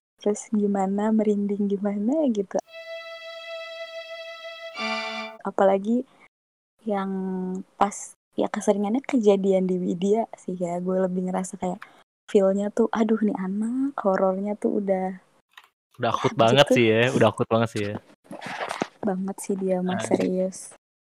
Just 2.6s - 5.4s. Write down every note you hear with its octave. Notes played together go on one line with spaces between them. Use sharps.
E5
A3 F#5 D6 F6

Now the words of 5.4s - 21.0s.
Apalagi yang pas ya keseringannya kejadian di Widya sih ya. Gue lebih ngerasa kayak feel-nya tuh, aduh nih anak, horornya tuh udah Udah akut gitu. banget sih ya, udah akut banget sih ya. banget sih dia mah serius.